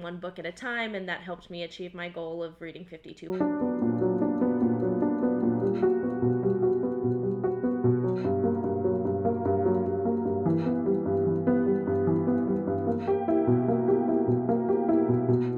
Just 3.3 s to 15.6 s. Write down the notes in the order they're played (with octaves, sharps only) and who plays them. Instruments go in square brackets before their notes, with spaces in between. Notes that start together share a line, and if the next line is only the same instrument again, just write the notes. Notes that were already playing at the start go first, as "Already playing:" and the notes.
Already playing: [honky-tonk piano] F#3
D4
B3
A#2
F#3
D4
B3
A#2
F#3
D4
B3
A#2
G3
F#4
B3
B2
G3
F#4
B3
B2
G3
F#4
B3
B2
F#3
G2
A#3
G2
F#3
G2
A#3
G2
F#3
G2
A#3
G2
E3
B3
G3
G2
E3
B3
G3
G2
E3
B3
G3
G2
A#3
G4
E4
B2
A#3
G4
E4
B2
A#3
G4
E4
B2
B2